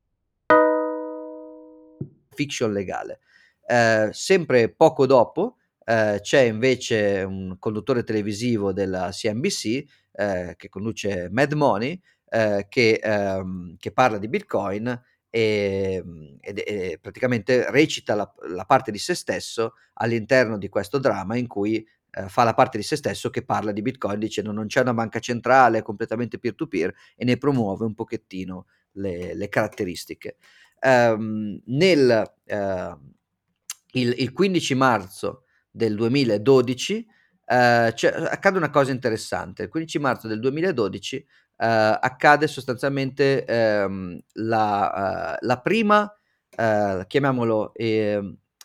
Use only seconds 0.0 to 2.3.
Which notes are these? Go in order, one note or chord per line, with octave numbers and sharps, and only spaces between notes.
D#4 B4 D#5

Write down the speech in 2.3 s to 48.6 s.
fiction legale. Uh, sempre poco dopo uh, c'è invece un conduttore televisivo della CNBC eh, che conduce Mad Money, eh, che, ehm, che, parla di Bitcoin e, e, e praticamente recita la, la, parte di se stesso all'interno di questo dramma in cui eh, fa la parte di se stesso che parla di Bitcoin dicendo non c'è una banca centrale, è completamente peer-to-peer e ne promuove un pochettino le, le caratteristiche. Um, nel, il, il 15 marzo del 2012 Uh, accade una cosa interessante. Il 15 marzo del 2012 uh, eh, accade sostanzialmente um, la, uh, la, prima, chiamiamolo, eh,